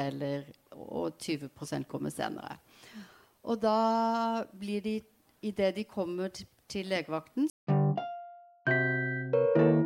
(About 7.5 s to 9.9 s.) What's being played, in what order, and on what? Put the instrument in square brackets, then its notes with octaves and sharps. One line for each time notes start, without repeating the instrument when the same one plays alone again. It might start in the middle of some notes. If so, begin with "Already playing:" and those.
[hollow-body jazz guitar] D3 G3
F5
[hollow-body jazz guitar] C3 F#4 [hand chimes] G6 B6
[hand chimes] A#4 B4 C#5
[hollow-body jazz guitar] D#2 A4 [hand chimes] E4